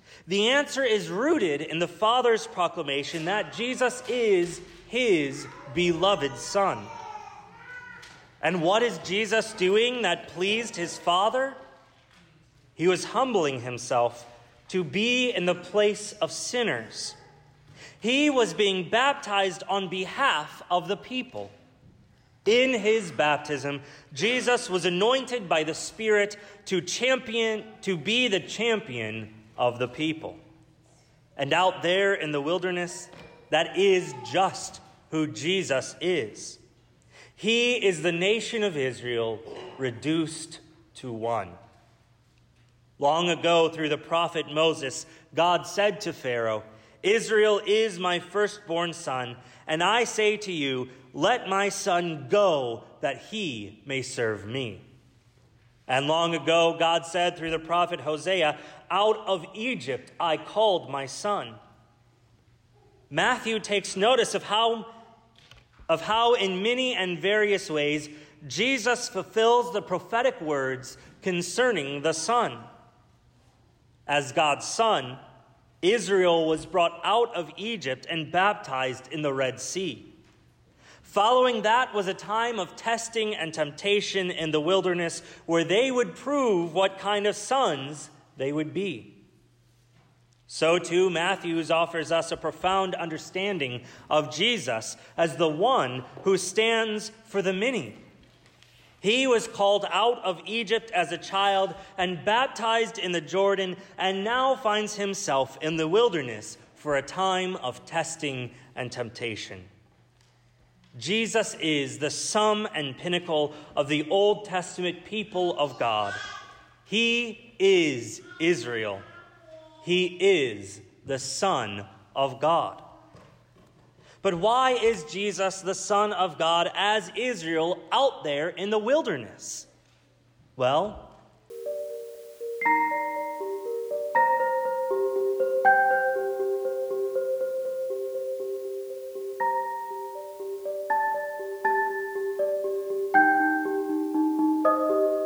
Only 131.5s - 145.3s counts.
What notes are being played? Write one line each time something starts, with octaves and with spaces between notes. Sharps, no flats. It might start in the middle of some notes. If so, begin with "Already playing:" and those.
Already playing: G4 A#4
D5
A#4
D5
A#4
C7
D#4 A#5 A#6
D5
D5
G4
A#4
D5
C5 A#5 A#6
C5
C5
G4
G4
C5
C5 G5 G6
C5
G4
G4
C5
G4
C5
C5
C5
G4
C5
G4
G4
C5
G4
C5 A#5 A#6
C5
G4
D5
G4
D5
D5 A5 A6
D5
G4
G4 A5 A6
G4
G4
D5
G4
G4
D#4 G5 G6
D#4
G4
D#4
D#4
D#4
C5 D#5 D#6
G4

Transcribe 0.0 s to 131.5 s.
The answer is rooted in the Father's proclamation that Jesus is his beloved Son. And what is Jesus doing that pleased his Father? He was humbling himself to be in the place of sinners. He was being baptized on behalf of the people. In his baptism, Jesus was anointed by the Spirit to champion, to be the champion of the people. And out there in the wilderness, that is just who Jesus is. He is the nation of Israel reduced to one. Long ago, through the prophet Moses, God said to Pharaoh, Israel is my firstborn son, and I say to you, let my son go that he may serve me. And long ago, God said through the prophet Hosea, Out of Egypt I called my son. Matthew takes notice of how, of how, in many and various ways, Jesus fulfills the prophetic words concerning the Son. As God's Son, Israel was brought out of Egypt and baptized in the Red Sea. Following that was a time of testing and temptation in the wilderness where they would prove what kind of sons they would be. So, too, Matthews offers us a profound understanding of Jesus as the one who stands for the many. He was called out of Egypt as a child and baptized in the Jordan, and now finds himself in the wilderness for a time of testing and temptation. Jesus is the sum and pinnacle of the Old Testament people of God. He is Israel. He is the Son of God. But why is Jesus the Son of God as Israel out there in the wilderness? Well,